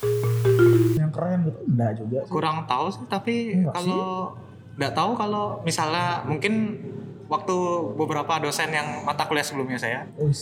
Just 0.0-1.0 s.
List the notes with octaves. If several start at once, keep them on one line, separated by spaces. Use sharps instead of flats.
A#2 G#4
A#2
A#2 G4
F4
A#2
E4